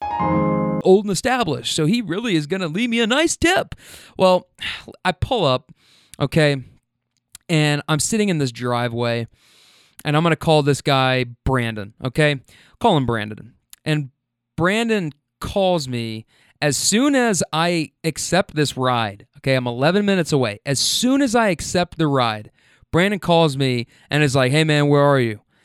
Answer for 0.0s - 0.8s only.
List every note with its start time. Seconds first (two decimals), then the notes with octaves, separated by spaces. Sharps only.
0.02 G#5
0.11 A#5
0.19 F2 D#3 G#3 C4 C6